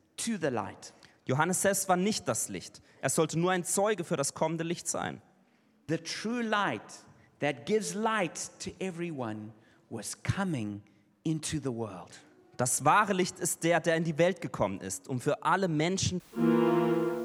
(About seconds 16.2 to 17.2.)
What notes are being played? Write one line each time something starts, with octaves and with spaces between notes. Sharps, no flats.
E3 A#3 F4